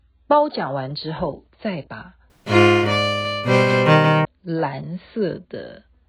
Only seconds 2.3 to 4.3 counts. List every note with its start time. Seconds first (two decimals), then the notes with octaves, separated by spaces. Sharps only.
2.48 G#2 F4
2.90 D5
3.45 B2 G3 C5
3.86 D#3